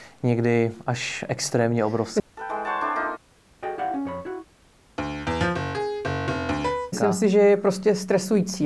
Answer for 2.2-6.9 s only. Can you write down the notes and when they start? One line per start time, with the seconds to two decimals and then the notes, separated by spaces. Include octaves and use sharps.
2.37 A4 B4 G5
2.49 E3 G#3
2.65 C5 C#5 F#5 A5
2.81 C4 D4 E4 A4
2.95 A#3 D#4 F4
3.63 F#4 G#4 A4 D#5 G5
3.78 E4 G4 D5 F5 F#5
3.94 C#4
4.05 F2 C#5 B5
4.25 E4 F#4
4.98 D2
5.27 E2
5.41 F3
5.55 F#1
5.75 G#4
6.05 F#1
6.28 F1
6.49 D2
6.64 B4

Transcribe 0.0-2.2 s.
někdy až extrémně obrovská.